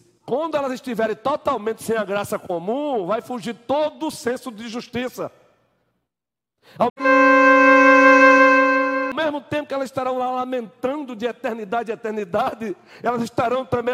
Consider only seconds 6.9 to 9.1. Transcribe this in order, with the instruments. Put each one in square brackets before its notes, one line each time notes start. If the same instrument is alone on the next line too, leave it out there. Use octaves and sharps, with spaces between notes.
[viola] C#4 C5